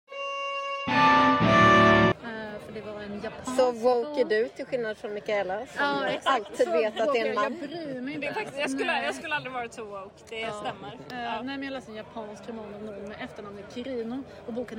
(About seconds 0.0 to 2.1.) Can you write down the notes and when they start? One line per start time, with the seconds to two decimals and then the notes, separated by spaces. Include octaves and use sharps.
0.10 C#5
0.88 C3 B4 D5 A5
1.41 A2 F#3 D5 E5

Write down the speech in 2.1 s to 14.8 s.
Eh, för det var en japansk Så woke är du till skillnad från Mikaela som Ja, exakt. alltid Så vet att det är en man. Jag bryr mig inte. faktiskt, jag, skulle, Nej. jag skulle aldrig varit så woke, det Ja. stämmer. Eh, Nej, men jag läste en japansk roman av någon med efternamnet Kirino och boken